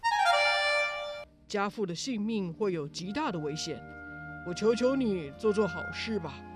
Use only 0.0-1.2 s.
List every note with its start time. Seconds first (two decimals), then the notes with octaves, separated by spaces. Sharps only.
0.04 A#5
0.11 G#5
0.18 G5
0.25 F5
0.32 D5